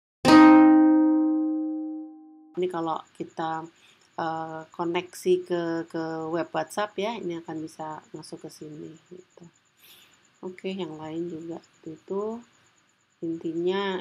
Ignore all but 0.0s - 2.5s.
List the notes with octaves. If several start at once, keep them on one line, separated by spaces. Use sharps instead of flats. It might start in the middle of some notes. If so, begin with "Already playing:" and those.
C4 D#4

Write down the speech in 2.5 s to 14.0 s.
Nih kalau kita uh, koneksi ke ke web WhatsApp ya ini akan bisa masuk ke sini gitu. Oke, yang lain juga itu intinya